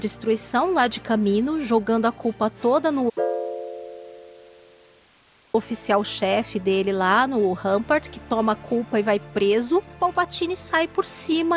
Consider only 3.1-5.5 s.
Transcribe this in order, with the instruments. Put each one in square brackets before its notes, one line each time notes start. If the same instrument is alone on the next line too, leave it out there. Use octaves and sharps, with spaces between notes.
[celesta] F4 A4 C5 D5 F5